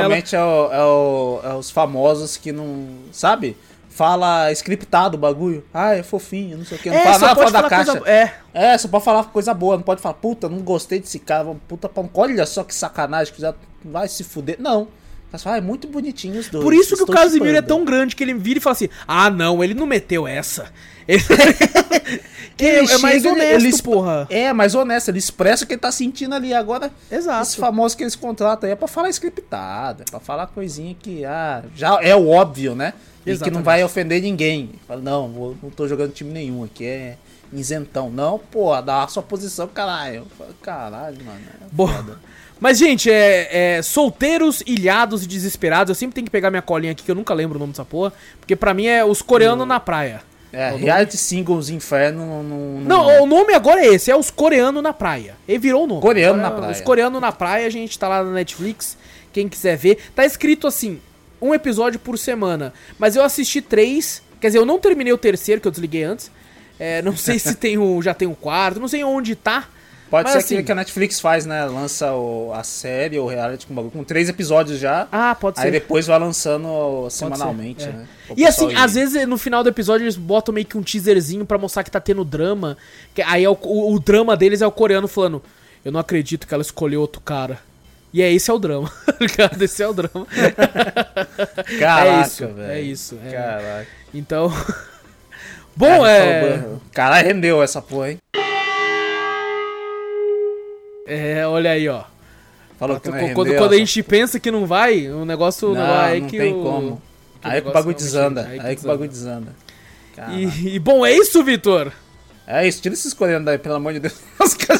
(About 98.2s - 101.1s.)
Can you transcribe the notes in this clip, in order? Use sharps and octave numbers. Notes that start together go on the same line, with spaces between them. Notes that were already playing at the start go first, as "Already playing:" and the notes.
G#4 G5